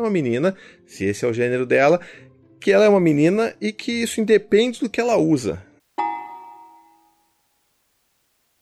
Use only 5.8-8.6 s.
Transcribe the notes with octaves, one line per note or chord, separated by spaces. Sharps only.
E4 F#5 G#5 A#5 D#6